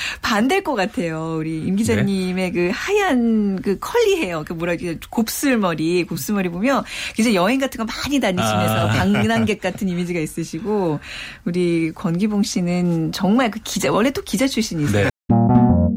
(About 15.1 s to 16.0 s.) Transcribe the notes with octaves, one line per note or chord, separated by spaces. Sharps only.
A#2 G3
B2
A#3
F2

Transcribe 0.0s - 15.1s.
반대일 것 같아요. 우리 임 기자님의 네. 그 하얀 그 컬리 헤어, 그 뭐라 그래 곱슬머리, 곱슬머리 보면 이제 여행 같은 거 많이 다니시면서 아. 방랑객 같은 이미지가 있으시고 우리 권기봉 씨는 정말 그 기자 원래 또 기자 출신이세요.